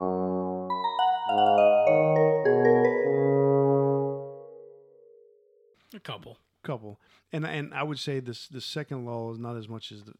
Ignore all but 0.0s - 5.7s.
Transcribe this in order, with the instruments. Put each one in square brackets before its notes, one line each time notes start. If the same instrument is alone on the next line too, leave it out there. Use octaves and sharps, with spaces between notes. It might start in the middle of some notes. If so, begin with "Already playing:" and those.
Already playing: [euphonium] F#2 [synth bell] C#6
[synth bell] B5
A#5
F#5
[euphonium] G#2 [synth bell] F5
[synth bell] F#5
F5
D#5
[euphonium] D#3 [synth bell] C#5
[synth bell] A#4
[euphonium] B2 [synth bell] G#4
[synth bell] A#4
B4
[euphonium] C#3